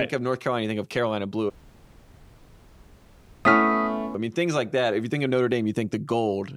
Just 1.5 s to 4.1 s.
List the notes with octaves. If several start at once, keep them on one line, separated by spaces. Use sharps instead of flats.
A3 B3 C#4 E4 D#6 F6 B6